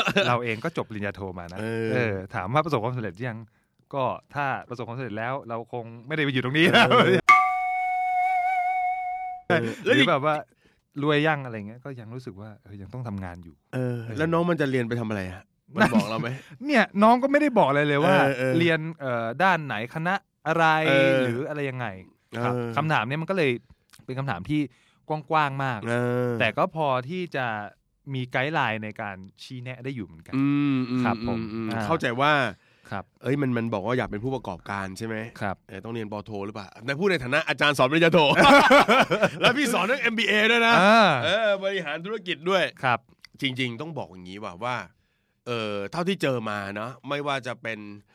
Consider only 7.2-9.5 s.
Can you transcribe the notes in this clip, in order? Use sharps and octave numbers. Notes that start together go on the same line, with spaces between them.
F#5 D6 C7 C#7